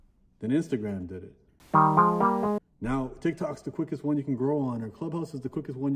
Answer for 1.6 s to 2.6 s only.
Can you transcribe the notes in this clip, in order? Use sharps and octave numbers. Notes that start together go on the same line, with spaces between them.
D#3 G3
F3 G#3
G3 A#3
G#3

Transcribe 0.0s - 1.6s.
Then Instagram did it.